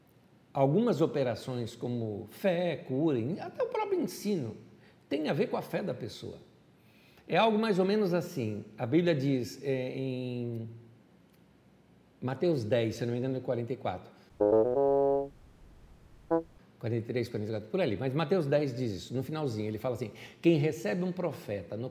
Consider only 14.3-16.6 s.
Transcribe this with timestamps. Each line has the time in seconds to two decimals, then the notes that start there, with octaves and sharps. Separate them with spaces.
14.40 G#2
14.52 A2
14.64 B2
14.75 C#3
16.31 E3